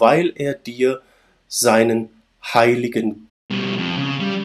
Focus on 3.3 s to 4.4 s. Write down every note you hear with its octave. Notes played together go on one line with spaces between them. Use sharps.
B2 G3
F2
C#3
G3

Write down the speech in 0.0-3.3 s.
weil er dir seinen Heiligen